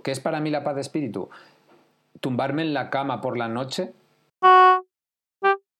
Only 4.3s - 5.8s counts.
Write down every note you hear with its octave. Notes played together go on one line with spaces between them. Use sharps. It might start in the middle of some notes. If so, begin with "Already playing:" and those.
F#4
G4